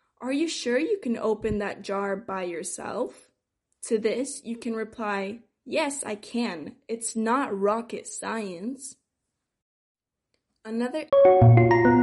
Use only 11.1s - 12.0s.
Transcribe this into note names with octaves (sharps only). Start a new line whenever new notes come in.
C#5
F#4
A#2
F4
A#5
B3